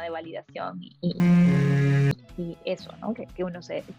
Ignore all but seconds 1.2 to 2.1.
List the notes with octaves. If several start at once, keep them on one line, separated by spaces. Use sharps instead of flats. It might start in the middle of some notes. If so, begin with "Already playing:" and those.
Already playing: F3
C#3